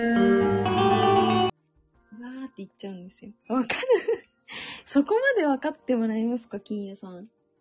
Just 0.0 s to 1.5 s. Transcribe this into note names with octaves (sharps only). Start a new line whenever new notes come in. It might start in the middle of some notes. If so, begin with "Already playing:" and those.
Already playing: A#3
G3
G#2
A2 F#4
G4
A3 F#4
G4
A2 F#4
F#4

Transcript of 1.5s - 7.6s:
わーって言っちゃうんですよ。わかるそこまで分かってもらえますか、金谷さん。